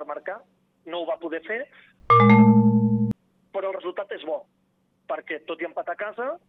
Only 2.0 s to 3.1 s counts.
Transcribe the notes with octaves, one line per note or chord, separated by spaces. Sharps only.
A#2
G#3
A3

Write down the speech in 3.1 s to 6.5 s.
però el resultat és bo, perquè tot i empatar a casa,